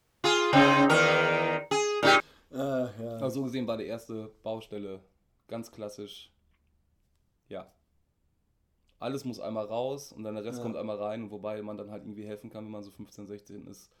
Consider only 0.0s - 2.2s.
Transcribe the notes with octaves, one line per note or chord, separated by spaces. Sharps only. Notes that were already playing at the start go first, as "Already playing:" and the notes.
F4 G#4
C#3 C4 D#4
E2 D#3 A#4
G#4
A#2 D#4 G4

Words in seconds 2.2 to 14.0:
Ah, ja. Also so gesehen war die erste Baustelle ganz klassisch. Ja. Alles muss einmal raus und dann der Rest ja. kommt einmal rein, wobei man dann halt irgendwie helfen kann, wenn man so 15, 16 ist.